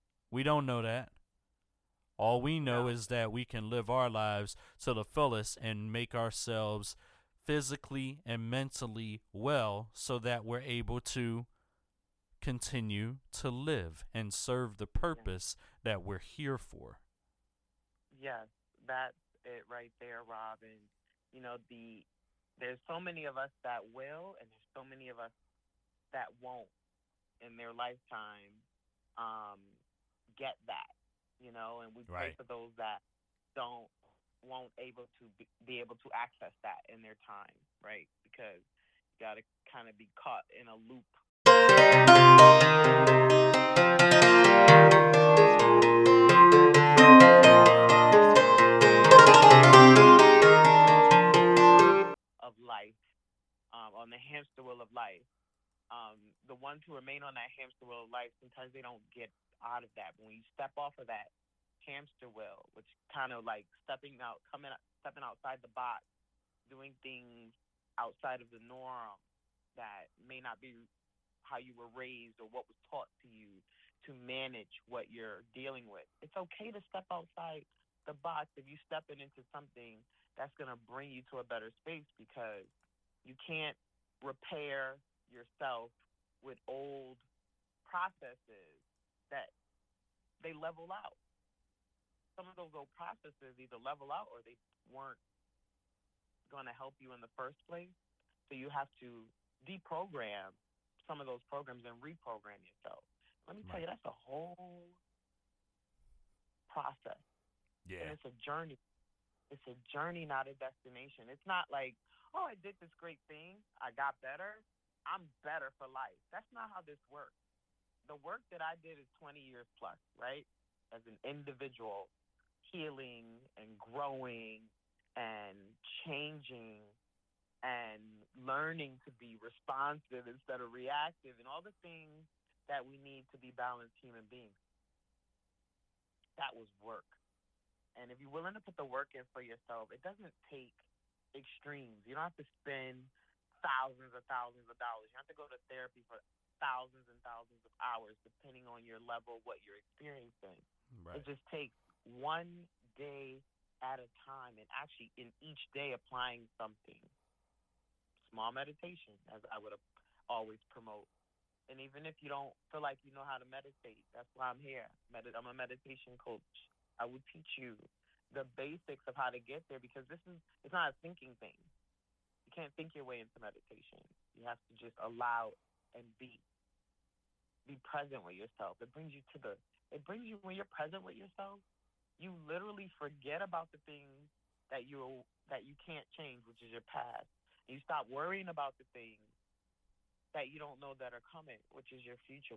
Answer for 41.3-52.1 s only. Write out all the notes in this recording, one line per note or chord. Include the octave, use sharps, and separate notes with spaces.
A#3 C5
G3
D#4
C3
F4
C3
A#3 D#4
D#3
C3
C3
D#4
C4
F3
F3
D#4
A#3 F4
G3
D#3
D#3
D4
G#3
A#2
A#2
C4
F3
D3
D3
C4 D#5
F3
A#2 D#5
A#2
D4 D#5
G#3
A#2 C5
A#2
G#3 C5
D#3
C5
A#4
D4 G#4
A#4
G#4
C3
F4
C4 G4
G#3 F4
D#4 G4
D#3 A#4
D4
A#3
F3
F3
D4
G3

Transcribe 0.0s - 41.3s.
We don't know that all we know No. is that we can live our lives to the fullest and make ourselves physically and mentally well so that we're able to continue to live and serve the purpose that we're here for. Yes, that's it right there, Robin. You know, the there's so many of us that will, and there's so many of us that won't in their lifetime um, get that. You know, and we pray Right. for those that don't won't able to be, be able to access that in their time, right? Because you got to kind of be caught in a loop